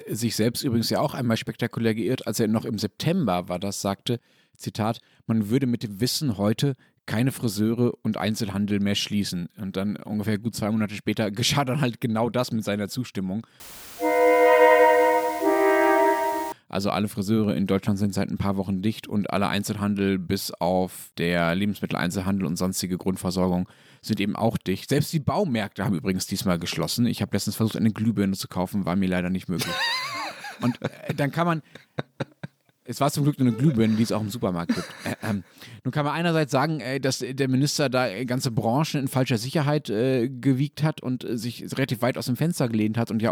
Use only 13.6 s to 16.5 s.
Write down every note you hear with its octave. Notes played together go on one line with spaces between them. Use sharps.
D#4 B4 F5
D#4 E4 G4 E5